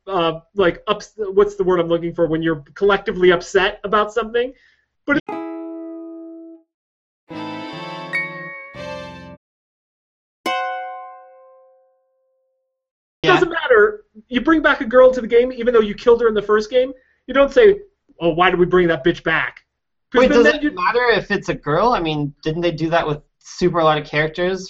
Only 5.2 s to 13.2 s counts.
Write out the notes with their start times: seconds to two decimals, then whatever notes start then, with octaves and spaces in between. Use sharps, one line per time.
5.29 E4 G#4
7.30 A2 E3 C4 D#4 E4 A4 B4
7.73 D#3 F3 C#5
8.13 A#6 C#7
8.74 C2 F2 C5 D5 A5
10.46 C5 F#5